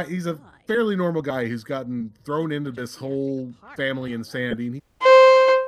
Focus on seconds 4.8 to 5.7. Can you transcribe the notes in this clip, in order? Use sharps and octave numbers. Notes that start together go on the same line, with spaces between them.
C5